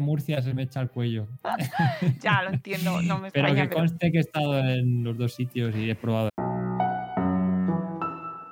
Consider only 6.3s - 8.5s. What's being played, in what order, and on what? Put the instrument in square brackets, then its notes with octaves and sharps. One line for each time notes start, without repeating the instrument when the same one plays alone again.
[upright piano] B1
F#5
F#2
E3
E6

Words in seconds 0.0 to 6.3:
Murcia, se me echa el cuello. ya lo entiendo, no me Pero extraña. que pero- conste que he estado en los dos sitios y he probado